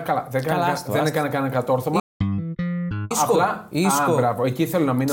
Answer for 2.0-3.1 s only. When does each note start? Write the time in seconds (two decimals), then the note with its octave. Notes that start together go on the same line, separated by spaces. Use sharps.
2.20 G2
2.38 E3
2.59 F3
2.91 G#2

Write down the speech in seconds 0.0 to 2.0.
Καλά, δεν, Καλά, έκανε, άστο, δεν άστο. έκανε κανένα κατόρθωμα.